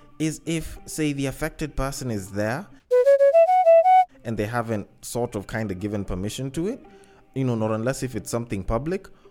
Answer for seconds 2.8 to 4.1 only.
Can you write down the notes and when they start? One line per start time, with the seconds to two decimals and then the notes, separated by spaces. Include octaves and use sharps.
2.91 B4
3.05 C#5
3.19 C#5
3.33 E5
3.47 F#5
3.65 E5
3.84 F#5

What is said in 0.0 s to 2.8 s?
is if, say, the affected person is there